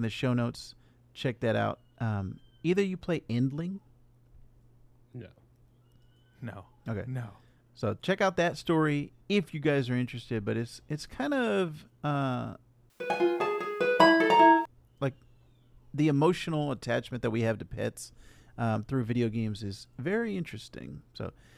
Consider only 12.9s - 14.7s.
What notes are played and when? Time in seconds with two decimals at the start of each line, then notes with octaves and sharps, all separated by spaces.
13.00 B4
13.10 G#5
13.20 F4
13.40 G#4 A5
13.60 G#4
13.81 B4
14.00 E4 B5
14.20 A4
14.30 A#5
14.39 E4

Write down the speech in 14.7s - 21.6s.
like the emotional attachment that we have to pets um, through video games is very interesting. So